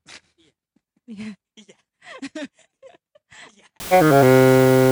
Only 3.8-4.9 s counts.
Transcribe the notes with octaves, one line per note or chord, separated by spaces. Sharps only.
F#3
D#3
C#3
C3